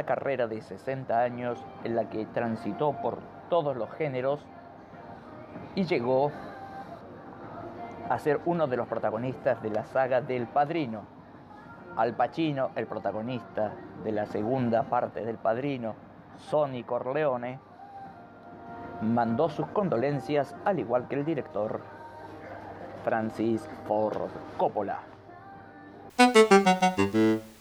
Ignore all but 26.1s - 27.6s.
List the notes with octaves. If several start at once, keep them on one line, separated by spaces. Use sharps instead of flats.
B3
A3
G3
F#3
F#3
G2
A2